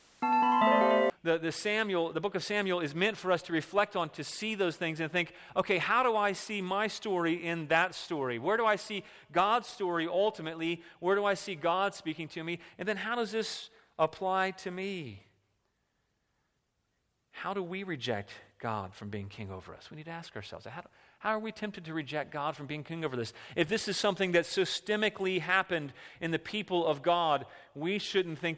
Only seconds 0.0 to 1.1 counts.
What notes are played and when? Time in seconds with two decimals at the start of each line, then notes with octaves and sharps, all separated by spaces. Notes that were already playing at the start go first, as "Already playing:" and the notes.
0.22 B3 A5
0.33 A5
0.42 B3 B5
0.52 C6
0.61 A3 E5
0.67 C5
0.72 D5
0.81 G4 F5
0.91 E5